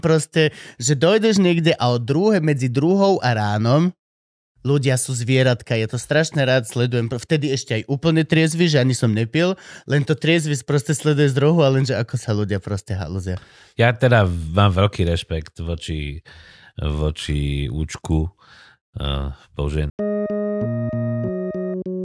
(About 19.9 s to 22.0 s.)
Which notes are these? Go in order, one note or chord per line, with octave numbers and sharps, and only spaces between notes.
G#3 D#5
G#3
A#2
A#2
F#3
F#3
F#3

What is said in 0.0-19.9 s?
proste, že dojdeš niekde a od druhé, medzi druhou a ránom ľudia sú zvieratka. Ja to strašne rád sledujem. Vtedy ešte aj úplne triezvy, že ani som nepil, len to triezvy proste sleduje z druhu a len, že ako sa ľudia proste halúzia. Ja teda mám veľký rešpekt voči, voči účku, uh, použijem